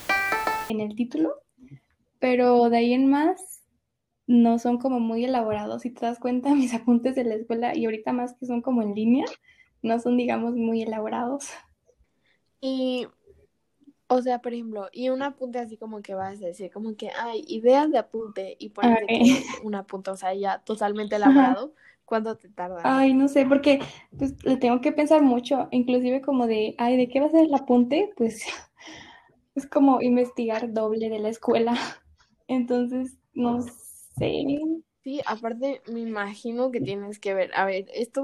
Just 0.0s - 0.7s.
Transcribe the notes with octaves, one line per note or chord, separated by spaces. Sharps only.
G4
A4
A4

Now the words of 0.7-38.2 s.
en el título pero de ahí en más no son como muy elaborados. Si te das cuenta, mis apuntes de la escuela y ahorita más que son como en línea, no son, digamos, muy elaborados. Y, o sea, por ejemplo, y un apunte así como que vas a decir, como que hay ideas de apunte y pones un apunte, o sea, ya totalmente elaborado. ¿Cuánto te tarda? Ay, no sé, porque pues le tengo que pensar mucho, inclusive como de, ay, ¿de qué va a ser el apunte? Pues es como investigar doble de la escuela. Entonces, no sé. Sí, aparte me imagino que tienes que ver, a ver, esto